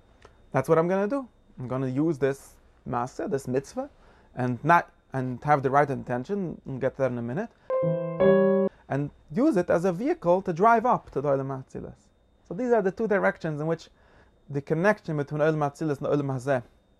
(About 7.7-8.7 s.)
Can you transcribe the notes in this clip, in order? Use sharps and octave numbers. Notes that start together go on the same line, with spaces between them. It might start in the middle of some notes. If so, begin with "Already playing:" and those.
Already playing: C5
E3
G3 C#5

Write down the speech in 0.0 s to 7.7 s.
That's what I'm to do. I'm to use this master, this mitzvah, and not and have the right intention, and get there in a minute,